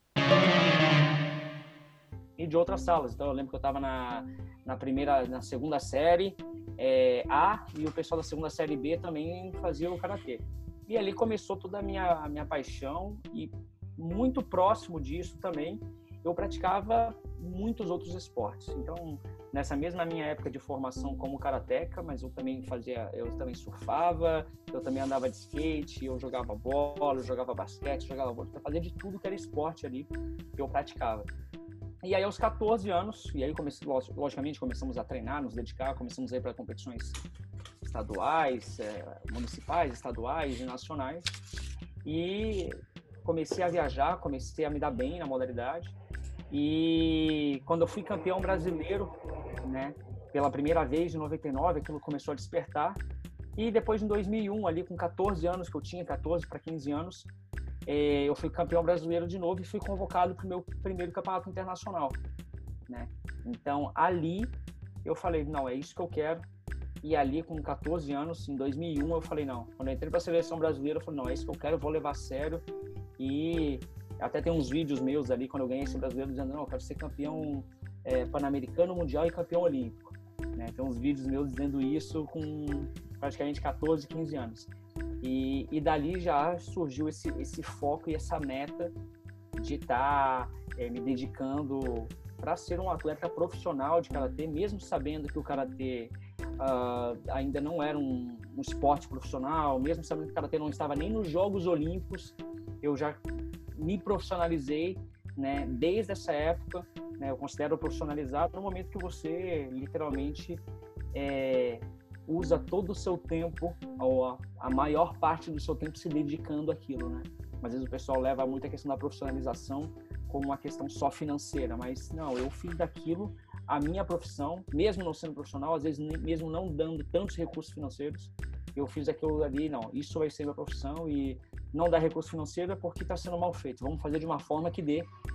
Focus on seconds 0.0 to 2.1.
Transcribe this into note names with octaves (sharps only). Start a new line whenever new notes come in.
C#3 D#5
F3 D5
F#3
F3 D#5
E3
D#3
D#3
D3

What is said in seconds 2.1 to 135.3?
e de outras salas. Então eu lembro que eu estava na, na primeira, na segunda série é, A, e o pessoal da segunda série B também fazia o karatê. E ali começou toda a minha, a minha paixão e muito próximo disso também eu praticava muitos outros esportes. Então, nessa mesma minha época de formação como karateca, mas eu também fazia, eu também surfava, eu também andava de skate, eu jogava bola, eu jogava basquete, jogava vôlei, fazia de tudo que era esporte ali que eu praticava. E aí aos 14 anos, e aí comecei, logicamente começamos a treinar, nos dedicar, começamos a ir para competições estaduais, é, municipais, estaduais e nacionais. E comecei a viajar, comecei a me dar bem na modalidade. E quando eu fui campeão brasileiro, né, pela primeira vez em 99, aquilo começou a despertar. E depois em 2001, ali com 14 anos que eu tinha, 14 para 15 anos, é, eu fui campeão brasileiro de novo e fui convocado para o meu primeiro campeonato internacional, né? Então ali eu falei, não, é isso que eu quero. E ali com 14 anos, em 2001, eu falei, não. Quando eu entrei para a seleção brasileira, eu falei, não, é isso que eu quero, eu vou levar a sério. E até tem uns vídeos meus ali, quando eu ganhei esse brasileiro, dizendo, não, eu quero ser campeão é, pan-americano, mundial e campeão olímpico. Né? Tem uns vídeos meus dizendo isso com praticamente 14, 15 anos. E, e dali já surgiu esse, esse foco e essa meta de estar tá, é, me dedicando para ser um atleta profissional de karatê, mesmo sabendo que o karatê uh, ainda não era um, um, esporte profissional, mesmo sabendo que o karatê não estava nem nos Jogos Olímpicos, eu já me profissionalizei, né? Desde essa época, né, eu considero profissionalizado no momento que você literalmente é, usa todo o seu tempo, ou a, maior parte do seu tempo se dedicando àquilo, né? Às vezes o pessoal leva muito a questão da profissionalização como uma questão só financeira, mas não, eu fiz daquilo a minha profissão, mesmo não sendo profissional, às vezes mesmo não dando tantos recursos financeiros, eu fiz aquilo ali, não, isso vai ser minha profissão e não dá recurso financeiro é porque está sendo mal feito. Vamos fazer de uma forma que dê,